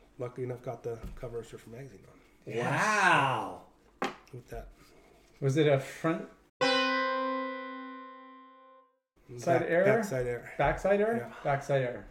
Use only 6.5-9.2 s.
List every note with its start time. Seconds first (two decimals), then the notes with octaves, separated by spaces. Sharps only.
6.61 C4 B4